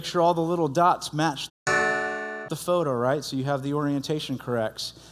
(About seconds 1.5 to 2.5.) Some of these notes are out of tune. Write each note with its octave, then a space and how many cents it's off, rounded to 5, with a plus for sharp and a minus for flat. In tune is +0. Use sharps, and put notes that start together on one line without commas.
A3 -30 D4 +0 F#4 +0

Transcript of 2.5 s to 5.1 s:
the photo, right? So you have the orientation correct.